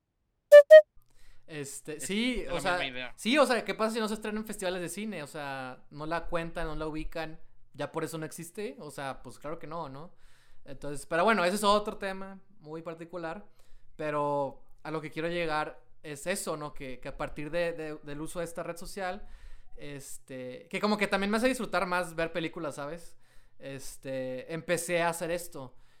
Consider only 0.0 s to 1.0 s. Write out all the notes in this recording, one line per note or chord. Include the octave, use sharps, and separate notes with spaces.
D5
D#5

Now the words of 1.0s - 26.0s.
Este, sí, o sea, sí, o sea, ¿qué pasa si no se estrena en festivales de cine? O sea, no la cuentan, no la ubican ya por eso no existe. O sea, pues claro que no, ¿no? Entonces, pero bueno, ese es otro tema muy particular. Pero a lo que quiero llegar es eso, ¿no? Que, a partir de, del uso de esta red social, este, que como que también me hace disfrutar más ver películas, ¿sabes? Este, empecé a hacer esto.